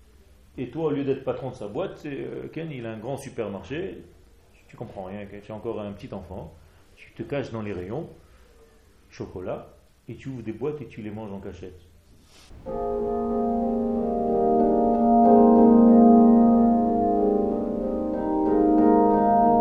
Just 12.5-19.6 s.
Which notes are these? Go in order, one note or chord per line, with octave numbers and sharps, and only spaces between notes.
F3 A#3 F4 G#4
F3 A#3 F4 G#4
G#3 C4 G4
G#3 C4 G4
D#3 G3 A#3 D#4
D#3 G3 A#3 D#4
A#3 D4 G#4
A#3 D4 G#4
A#2 G#3 C4 D#4
A#2 G#3 C4 D#4
A#3 F4 G#4 D#5
A#3 F4 G#4 D#5
G#2 F3 A#3 F4
G#2 F3 A#3 F4
G2 D3 G#3 D4
G2 D3 G#3 D4
G3 C4 D#4
G3 C4 D#4
A#2 G#3 D#4 A#4
A#2 G#3 D#4 A#4
D#3 A#3 D#4
D#3 A#3